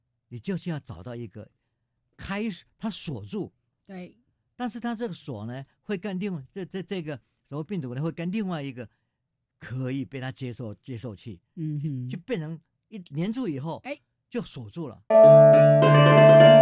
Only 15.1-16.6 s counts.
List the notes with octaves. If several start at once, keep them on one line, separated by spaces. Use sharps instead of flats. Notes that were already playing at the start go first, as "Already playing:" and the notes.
Already playing: A3 D5
D3
D3
D3 C5
D5
C5
A3
D5
C5
A#3 D5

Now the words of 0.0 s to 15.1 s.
你就是要找到一个开它锁住，对，但是它这个锁呢，会跟另外这这这个什么病毒呢，会跟另外一个。可以被它接受接受器，嗯哼，就变成一粘住以后，哎，就锁住了。